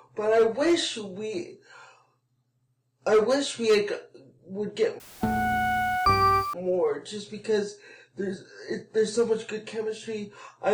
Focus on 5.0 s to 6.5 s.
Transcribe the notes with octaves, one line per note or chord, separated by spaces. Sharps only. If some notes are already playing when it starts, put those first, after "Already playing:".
E1 A#1 A3 F#5
A#1 G2 G4 D6